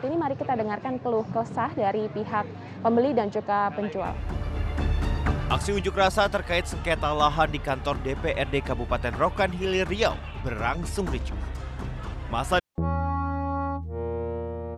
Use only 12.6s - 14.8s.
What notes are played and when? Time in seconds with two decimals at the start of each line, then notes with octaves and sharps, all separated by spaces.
12.78 E2 C#4
13.85 A#2